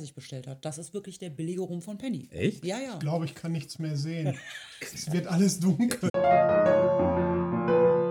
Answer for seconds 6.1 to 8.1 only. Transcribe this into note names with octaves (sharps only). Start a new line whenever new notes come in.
F3 C#5
F5
F3 D#5
G#2 D#5
F3 C#5
F3
F2
F3
F3
A#2
F3 B4
F3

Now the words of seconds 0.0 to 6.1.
sich bestellt hat. Das ist wirklich der billige Rum von Penny. Echt? Ja, ja. Ich glaube, ich kann nichts mehr sehen. Es wird alles dunkel.